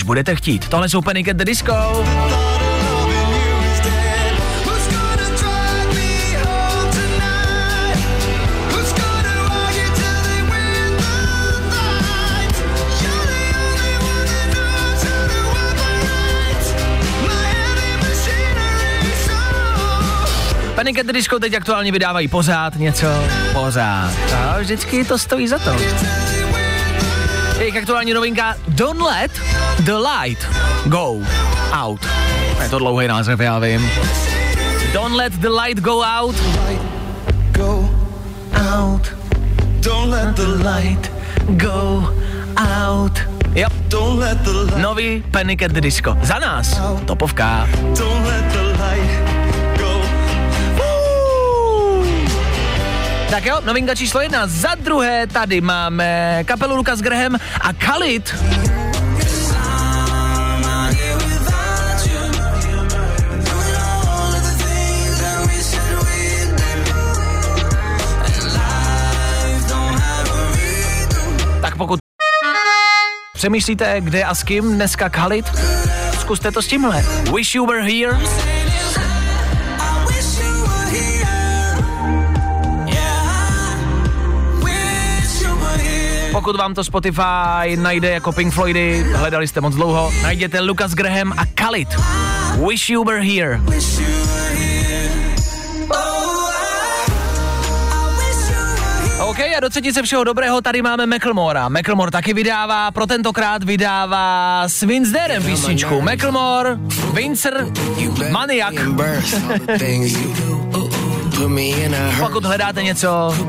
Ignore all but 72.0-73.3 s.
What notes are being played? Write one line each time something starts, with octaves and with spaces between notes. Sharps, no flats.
D#5
D#5
D4
G#4
G#4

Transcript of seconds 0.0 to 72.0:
budete chtít. Tohle jsou Panic at the Disco. Panic at the Disco teď aktuálně vydávají pořád něco, pořád. A vždycky to stojí za to. Jejich aktuální novinka Don't let the light go out. Je to dlouhý název, já vím. Don't let the light go out. Go out. Don't let the light go out. Jo. Don't let the light Nový Panic at the Disco. Za nás. Topovka. Don't let the Tak jo, novinka číslo jedna. Za druhé tady máme kapelu Lucas Graham a Khalid. Tak pokud